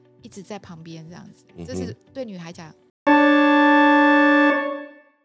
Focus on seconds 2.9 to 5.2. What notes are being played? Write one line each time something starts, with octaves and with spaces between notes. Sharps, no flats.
D4 C#5 A5